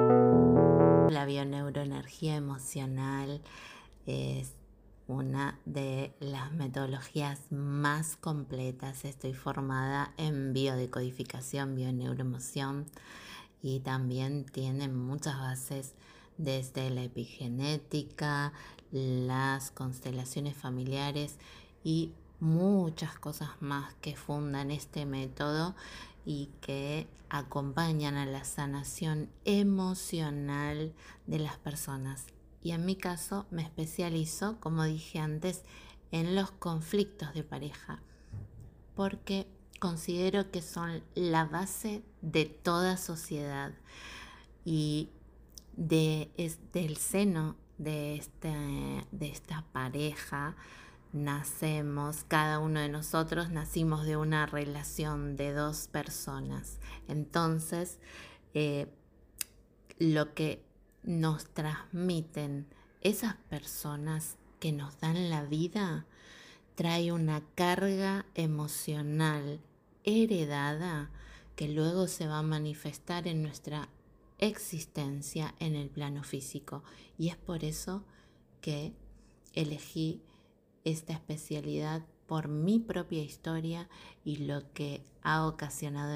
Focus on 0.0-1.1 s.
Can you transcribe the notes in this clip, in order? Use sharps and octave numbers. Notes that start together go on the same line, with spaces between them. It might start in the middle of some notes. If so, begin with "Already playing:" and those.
Already playing: B2 A4
B3
E2
E2
E2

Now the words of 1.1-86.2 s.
la bioneuroenergía emocional. Es una de las metodologías más completas. Estoy formada en biodecodificación, bioneuroemoción y también tiene muchas bases desde la epigenética, las constelaciones familiares y muchas cosas más que fundan este método y que acompañan a la sanación emocional de las personas. Y en mi caso me especializo, como dije antes, en los conflictos de pareja, porque considero que son la base de toda sociedad y de, del seno de, este, de esta pareja nacemos, cada uno de nosotros nacimos de una relación de dos personas. Entonces, eh, lo que nos transmiten esas personas que nos dan la vida trae una carga emocional heredada que luego se va a manifestar en nuestra existencia en el plano físico. Y es por eso que elegí esta especialidad por mi propia historia y lo que ha ocasionado